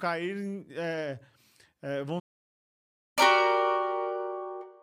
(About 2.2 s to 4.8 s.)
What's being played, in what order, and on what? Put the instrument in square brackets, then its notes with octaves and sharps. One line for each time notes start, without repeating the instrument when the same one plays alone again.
[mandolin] F#4 G4 A#4 D5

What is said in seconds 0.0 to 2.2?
cair, é, é, vão